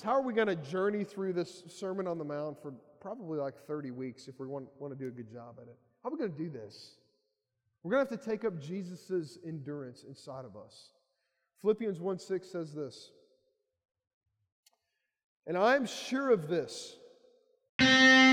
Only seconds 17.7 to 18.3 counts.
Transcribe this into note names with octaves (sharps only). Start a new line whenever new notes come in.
C4